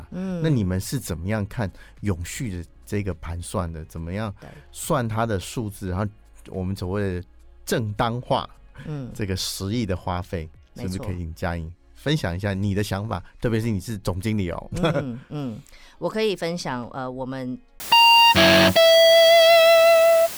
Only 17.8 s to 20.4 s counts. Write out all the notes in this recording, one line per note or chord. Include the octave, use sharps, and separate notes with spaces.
A#5
F#2 E4
E5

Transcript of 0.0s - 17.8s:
啊？嗯，那你们是怎么样看永续的这个盘算的？怎么样算它的数字？然后我们所谓的正当化，嗯，这个十亿的花费，是不是可以请嘉颖分享一下你的想法？特别是你是总经理哦。嗯嗯，我可以分享呃，我们